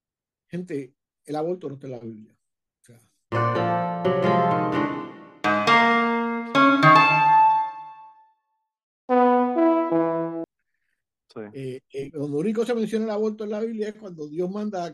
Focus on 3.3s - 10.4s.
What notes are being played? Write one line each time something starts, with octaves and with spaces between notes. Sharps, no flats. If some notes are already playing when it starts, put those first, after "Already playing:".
A#2 C5 D5 F#5
F3 A4
C3 F#3
F3 G#3 F4 A4
D#3
D3 E3 G#3 A3
G#2
A#3
C#4
D#3
A5
B3
E4
E3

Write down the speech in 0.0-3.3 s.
gente, el aborto no está en la Biblia.